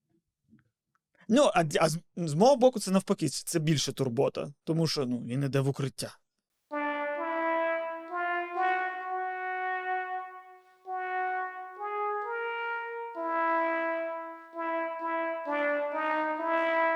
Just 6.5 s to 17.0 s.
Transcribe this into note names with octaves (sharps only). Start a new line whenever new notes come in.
D4
E4
F4
F#4
F#4
F#4
G#4
A#4
E4
E4
E4
D4
D#4
E4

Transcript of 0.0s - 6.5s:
Ну, а, а з, з мого боку, це навпаки, це більше турбота, тому що ну, він іде в укриття